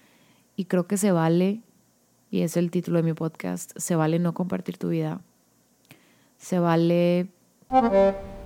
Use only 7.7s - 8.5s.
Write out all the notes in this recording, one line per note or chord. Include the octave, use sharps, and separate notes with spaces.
C4
A#3
G3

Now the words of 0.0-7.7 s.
Y creo que se vale, y es el título de mi podcast, se vale no compartir tu vida. Se vale